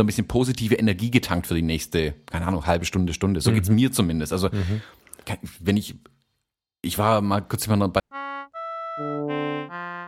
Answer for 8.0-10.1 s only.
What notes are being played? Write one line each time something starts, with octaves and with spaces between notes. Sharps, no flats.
C#4
E5
D3
C4
F3